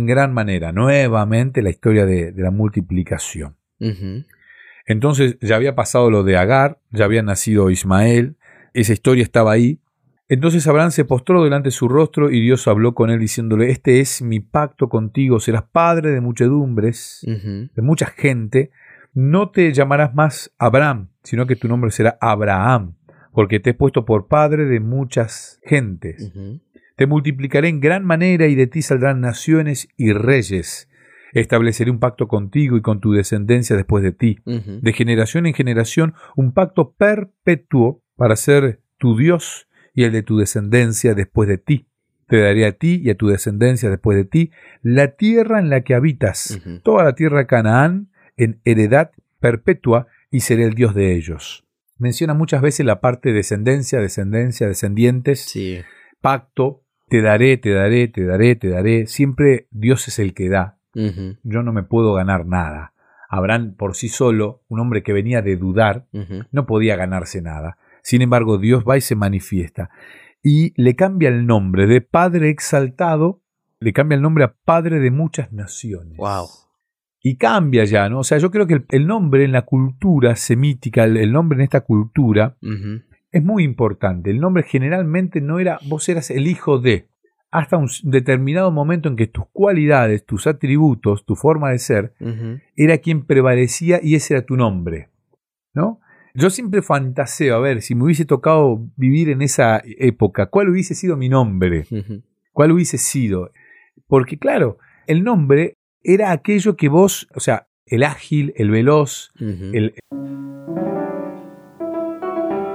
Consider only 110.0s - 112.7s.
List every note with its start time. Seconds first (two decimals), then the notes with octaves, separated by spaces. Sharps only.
110.12 C#3
110.67 E3
110.77 F#3
110.86 G3
110.96 D4
111.80 E4
111.94 E4
112.22 F#4
112.36 E4
112.50 G3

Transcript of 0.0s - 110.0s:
gran manera. Nuevamente la historia de, la multiplicación. Entonces ya había pasado lo de Agar, ya había nacido Ismael, esa historia estaba ahí. Entonces Abraham se postró delante de su rostro y Dios habló con él diciéndole, este es mi pacto contigo, serás padre de muchedumbres, de mucha gente, no te llamarás más Abraham, sino que tu nombre será Abraham, porque te he puesto por padre de muchas gentes. Te multiplicaré en gran manera y de ti saldrán naciones y reyes. Estableceré un pacto contigo y con tu descendencia después de ti, de generación en generación, un pacto perpetuo para ser tu Dios y el de tu descendencia después de ti. Te daré a ti y a tu descendencia después de ti la tierra en la que habitas, toda la tierra de Canaán, en heredad perpetua y seré el Dios de ellos. Menciona muchas veces la parte descendencia, descendencia, descendientes, sí. pacto, te daré, te daré, te daré, te daré. Siempre Dios es el que da. Yo no me puedo ganar nada. Abraham por sí solo, un hombre que venía de dudar, no podía ganarse nada. Sin embargo, Dios va y se manifiesta. Y le cambia el nombre de Padre exaltado, le cambia el nombre a Padre de muchas naciones. Wow y cambia ya, ¿no? O sea, yo creo que el, nombre en la cultura semítica, el, nombre en esta cultura, es muy importante. El nombre generalmente no era, vos eras el hijo de, hasta un determinado momento en que tus cualidades, tus atributos, tu forma de ser, era quien prevalecía y ese era tu nombre, ¿no? Yo siempre fantaseo, a ver, si me hubiese tocado vivir en esa época, ¿cuál hubiese sido mi nombre? ¿Cuál hubiese sido? Porque claro, el nombre era aquello que vos, o sea, el ágil, el veloz, el,